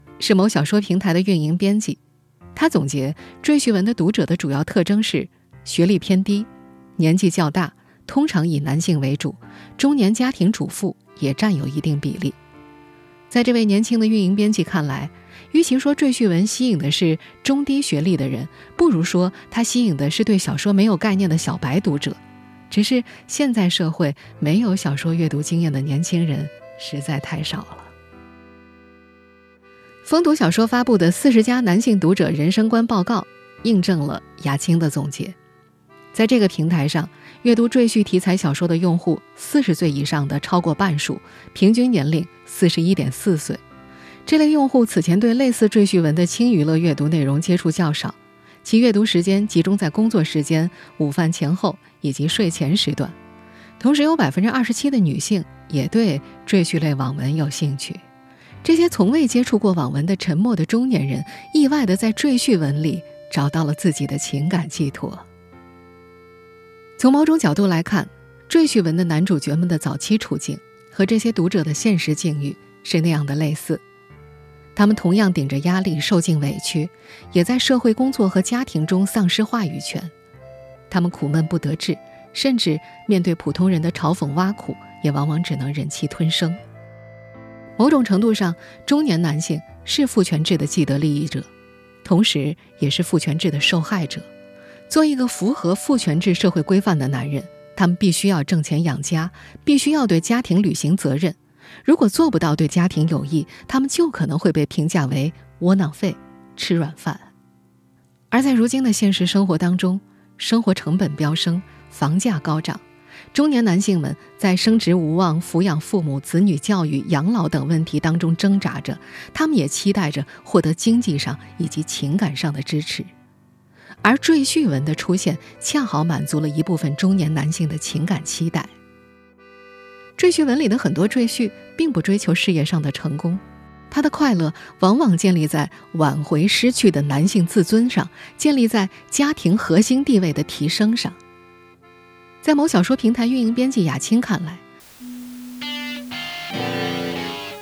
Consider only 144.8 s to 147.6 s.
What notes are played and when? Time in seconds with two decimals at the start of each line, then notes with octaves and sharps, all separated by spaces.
145.01 B3
145.62 D4
146.12 D#3 F4
146.50 F2 A#2 D3 B3 D5 G5
147.16 G2 G#4